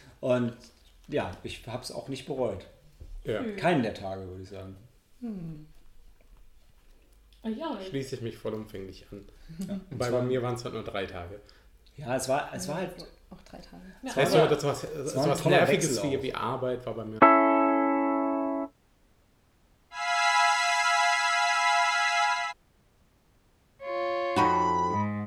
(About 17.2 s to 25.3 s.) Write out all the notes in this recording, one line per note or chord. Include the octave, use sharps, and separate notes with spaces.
C#4 E4 A4
F5 G#5 B5 E6 B6 C7
F4 C#5
F2 D#4 F#4 B5
G#2